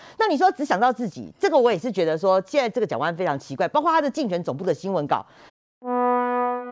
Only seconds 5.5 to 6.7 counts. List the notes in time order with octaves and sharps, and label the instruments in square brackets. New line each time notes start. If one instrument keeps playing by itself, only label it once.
[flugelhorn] B3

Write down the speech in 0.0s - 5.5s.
那你说只想到自己，这个我也是觉得说，现在这个蒋万非常奇怪，包括他的竞选总部的新闻稿。